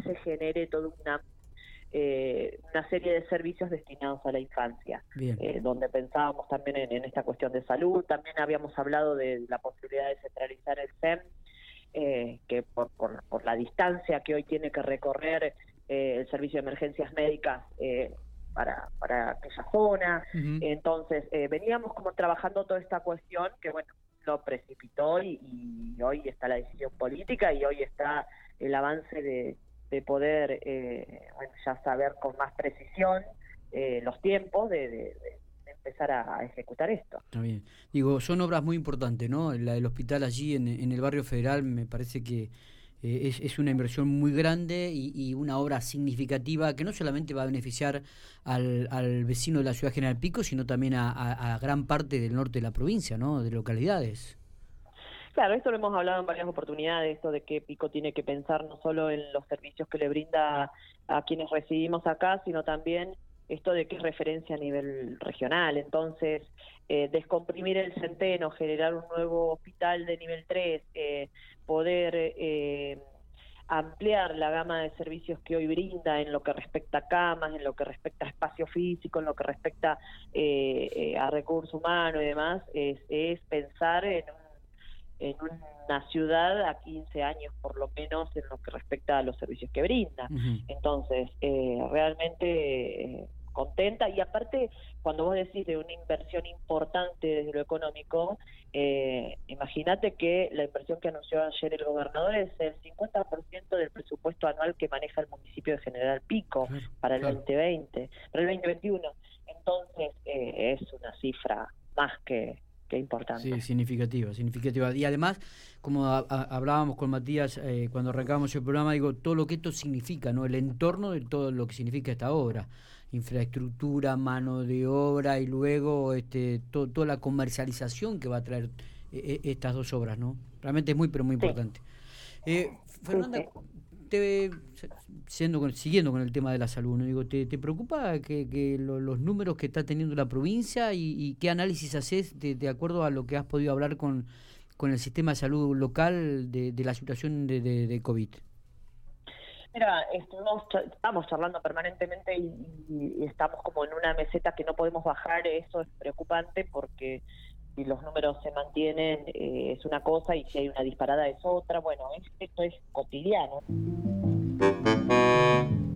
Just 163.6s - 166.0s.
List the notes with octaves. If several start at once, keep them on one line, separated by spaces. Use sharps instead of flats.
A1
F3
G2
A1
C4
G2 F3
C3
A2
C2
B2
B3
D3
D2
E1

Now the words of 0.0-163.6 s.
se genere toda una eh, una serie de servicios destinados a la infancia, eh, donde pensábamos también en, en esta cuestión de salud, también habíamos hablado de la posibilidad de centralizar el SEM, eh, que por, por, por la distancia que hoy tiene que recorrer eh, el servicio de emergencias médicas eh, para, para aquella zona. Entonces, eh, veníamos como trabajando toda esta cuestión que, bueno, lo precipitó y, hoy está la decisión política y hoy está el avance de, de poder, eh, ya saber con más precisión eh, los tiempos de, de- empezar a, ejecutar esto. Está bien. Digo, son obras muy importantes, ¿no? La del hospital allí en el barrio federal me parece que eh, es, es una inversión muy grande y, y una obra significativa que no solamente va a beneficiar al, al vecino de la ciudad General Pico, sino también a, gran parte del norte de la provincia, ¿no? De localidades. Claro, esto lo hemos hablado en varias oportunidades, esto de que Pico tiene que pensar no solo en los servicios que le brinda a quienes residimos acá, sino también esto de que es referencia a nivel regional. Entonces, eh, descomprimir el centeno, generar un nuevo hospital de nivel 3, eh, poder eh, ampliar la gama de servicios que hoy brinda en lo que respecta a camas, en lo que respecta a espacio físico, en lo que respecta eh, eh, a recursos humanos y demás, es, es pensar en un en una ciudad a 15 años por lo menos en lo que respecta a los servicios que brinda. Entonces, eh, realmente eh, contenta y aparte, cuando vos decís de una inversión importante desde lo económico, eh, imagínate que la inversión que anunció ayer el gobernador es el 50% del presupuesto anual que maneja el municipio de General Pico Claro, para el claro. 2020, para el 2021. Entonces, eh, es una cifra más que, que importante. Sí, significativa, significativa. Y además, como a- a- hablábamos con Matías eh, cuando arrancábamos el programa, digo, todo lo que esto significa, ¿no? El entorno de todo lo que significa esta obra. Infraestructura, mano de obra y luego este, to- toda la comercialización que va a traer eh, eh, estas dos obras, ¿no? Realmente es muy, pero muy Sí. Eh, Fernanda, te, siendo con- siguiendo con el tema de la salud, ¿no? digo, ¿te, te preocupa que, que lo- los números que está teniendo la provincia y, y qué análisis haces de, de acuerdo a lo que has podido hablar con, con el sistema de salud local de, de la situación de, de, COVID? Mira, estuvimos, cha- estamos charlando permanentemente y estamos como en una meseta que no podemos bajar. Eso es preocupante porque si los números se mantienen eh, es una cosa y si hay una disparada es otra. Bueno, es- esto es cotidiano,